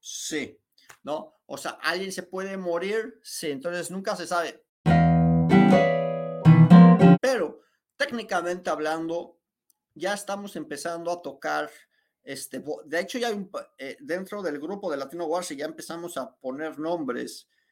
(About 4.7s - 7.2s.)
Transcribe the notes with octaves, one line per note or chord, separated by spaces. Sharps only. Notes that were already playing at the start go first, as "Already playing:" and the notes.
E2 B4 D#5 F5
C#3 G3 B3 E4 G4 A4
G#4 B4 C#5 D5 E5 F5
B2 D#3 E3
F3 G#3 A#3 B3 D5
D3 F3 C#4 G4 C#5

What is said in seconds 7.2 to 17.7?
Pero técnicamente hablando, ya estamos empezando a tocar este, de hecho, ya eh, dentro del grupo de Latino Wars ya empezamos a poner nombres